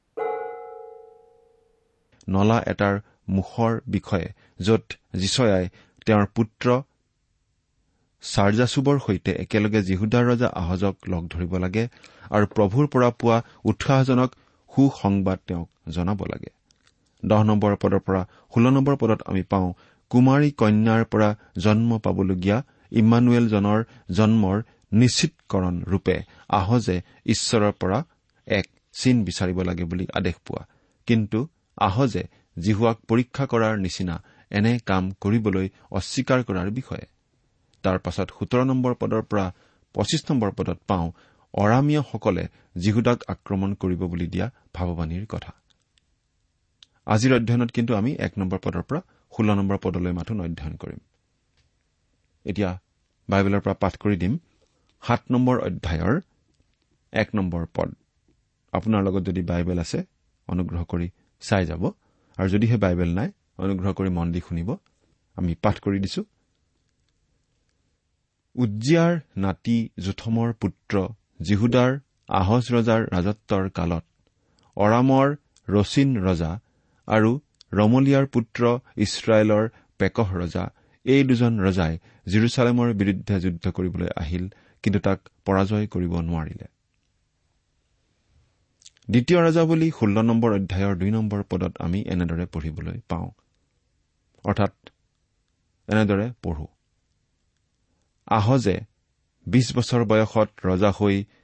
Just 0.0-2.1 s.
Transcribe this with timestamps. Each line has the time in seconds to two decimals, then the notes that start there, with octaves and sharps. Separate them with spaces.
0.17 A4 A#4 C5 F#5 G#5 E6